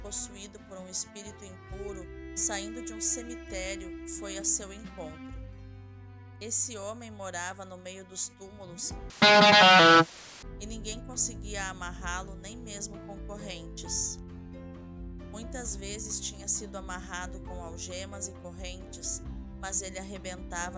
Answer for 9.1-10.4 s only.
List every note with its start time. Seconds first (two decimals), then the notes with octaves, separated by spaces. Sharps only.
9.23 G#3
9.42 G#3
9.53 G#3
9.61 F#3
9.80 E3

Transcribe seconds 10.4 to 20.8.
e ninguém conseguia amarrá-lo, nem mesmo com correntes. Muitas vezes tinha sido amarrado com algemas e correntes, mas ele arrebentava